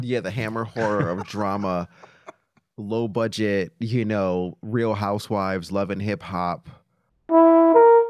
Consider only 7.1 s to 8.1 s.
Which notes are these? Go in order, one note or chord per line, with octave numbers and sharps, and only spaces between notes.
E4
A#4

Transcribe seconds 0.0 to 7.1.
Yeah, the hammer horror of drama, low budget. You know, Real Housewives, Love and Hip Hop.